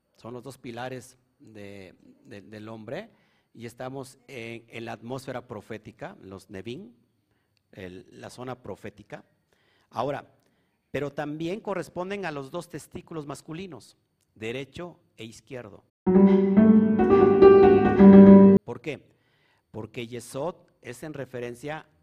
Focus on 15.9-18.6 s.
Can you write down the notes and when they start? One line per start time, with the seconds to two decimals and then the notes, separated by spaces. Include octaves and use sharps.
16.07 F#3
16.15 G3
16.57 A3
16.99 F#4
17.10 G4
17.20 F#4
17.42 G4
17.63 F#4
17.85 F#4
17.99 G3
18.13 G3
18.27 G3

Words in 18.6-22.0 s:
¿Por qué? Porque Yesod es en referencia